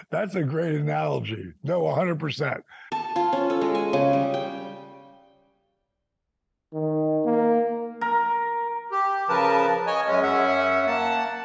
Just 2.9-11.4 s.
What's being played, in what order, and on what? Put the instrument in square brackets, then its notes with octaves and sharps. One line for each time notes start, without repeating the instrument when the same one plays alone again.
[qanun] A5
F4
C#4
A4
G#3
G#5
C#3
G3
G5
[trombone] D#3
A#3
[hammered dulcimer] A#4
[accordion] G4
C#3 F3 A#4 B4 A5
C#5 D#5 G#5
F#2 G#3 C#4
F#2 C#4 E5 F#5
A#3 F#5 A5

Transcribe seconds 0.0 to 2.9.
That's a great analogy. No, 100. percent